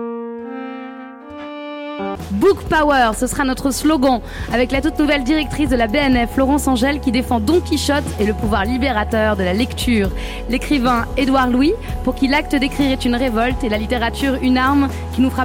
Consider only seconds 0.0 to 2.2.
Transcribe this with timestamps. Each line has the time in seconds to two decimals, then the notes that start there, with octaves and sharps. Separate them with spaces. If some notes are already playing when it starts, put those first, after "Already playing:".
Already playing: A#3
0.44 C4
1.26 D4
1.99 G3